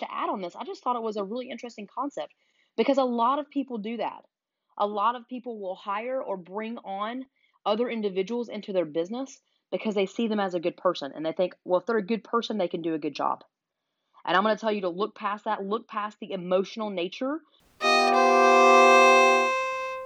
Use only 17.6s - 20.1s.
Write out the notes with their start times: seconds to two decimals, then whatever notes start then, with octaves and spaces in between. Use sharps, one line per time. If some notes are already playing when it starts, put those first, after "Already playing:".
17.82 B3 F4 G4 D#5
18.15 C5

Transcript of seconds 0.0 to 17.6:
to add on this. I just thought it was a really interesting concept because a lot of people do that. A lot of people will hire or bring on other individuals into their business because they see them as a good person and they think, well, if they're a good person, they can do a good job. And I'm going to tell you to look past that, look past the emotional nature